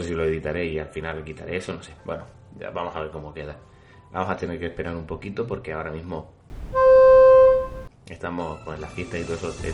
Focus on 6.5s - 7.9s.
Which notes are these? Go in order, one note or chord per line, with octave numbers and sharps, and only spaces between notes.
C5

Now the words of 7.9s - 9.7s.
estamos con la fiesta y todo eso es